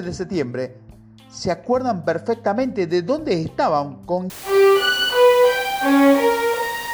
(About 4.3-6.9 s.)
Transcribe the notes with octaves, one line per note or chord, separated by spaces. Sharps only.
G4
F#6
B4
G5
C#4
A#4
A#5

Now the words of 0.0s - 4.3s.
de septiembre, se acuerdan perfectamente de dónde estaban, con